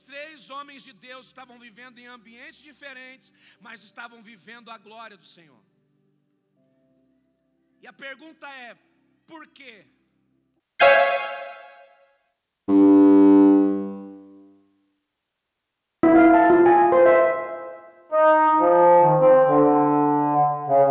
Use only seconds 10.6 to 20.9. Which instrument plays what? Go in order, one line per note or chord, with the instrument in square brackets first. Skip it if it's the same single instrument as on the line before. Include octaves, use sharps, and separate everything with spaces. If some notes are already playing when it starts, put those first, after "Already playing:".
[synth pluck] C#5 E5 F5 G#5 G6 C7
[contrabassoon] G2
[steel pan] E4
F5
A5
F4
G#5
C5
E5
[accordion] D#4
F3
D#3
C4
D3
C#3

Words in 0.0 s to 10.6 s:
três homens de Deus estavam vivendo em ambientes diferentes, mas estavam vivendo a glória do Senhor. E a pergunta é: por quê?